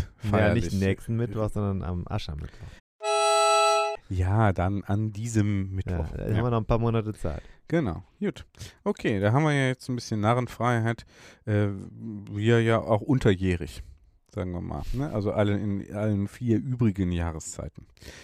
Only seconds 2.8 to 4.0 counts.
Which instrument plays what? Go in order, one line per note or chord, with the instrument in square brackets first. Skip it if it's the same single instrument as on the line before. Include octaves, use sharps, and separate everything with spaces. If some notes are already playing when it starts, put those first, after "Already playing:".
[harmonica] G#4 E5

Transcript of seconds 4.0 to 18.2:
Ja, dann an diesem Mittwoch. Ja, da ja. haben wir noch ein paar Monate Zeit. Genau, gut. Okay, da haben wir ja jetzt ein bisschen Narrenfreiheit. Äh, wir ja auch unterjährig, sagen wir mal. Ne? Also alle in allen vier übrigen Jahreszeiten.